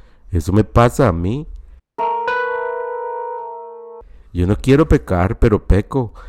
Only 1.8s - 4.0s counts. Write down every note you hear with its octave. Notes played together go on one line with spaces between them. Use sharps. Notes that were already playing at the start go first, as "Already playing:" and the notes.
A3 A#4
B4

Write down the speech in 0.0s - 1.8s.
Eso me pasa a mí.